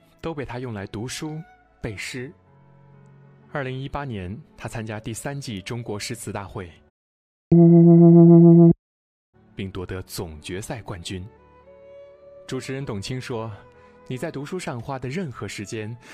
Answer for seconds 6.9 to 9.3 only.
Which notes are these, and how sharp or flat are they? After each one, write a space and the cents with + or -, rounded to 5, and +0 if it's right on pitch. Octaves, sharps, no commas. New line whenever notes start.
E3 +45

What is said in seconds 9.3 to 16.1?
并夺得总决赛冠军。主持人董卿说：“你在读书上花的任何时间，